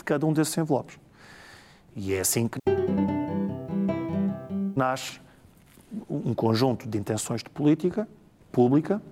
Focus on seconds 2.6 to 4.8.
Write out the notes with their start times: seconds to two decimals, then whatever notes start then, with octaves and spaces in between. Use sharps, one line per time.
2.66 C3 G4
2.78 F#4
2.87 E3 G3 C4
2.97 D4
3.08 C3 D4
3.28 E3 G3
3.49 C3
3.68 E3 G3
3.88 C3 E4
4.09 E3 G3
4.28 C3
4.50 G3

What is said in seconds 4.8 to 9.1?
nasce um conjunto de intenções de política pública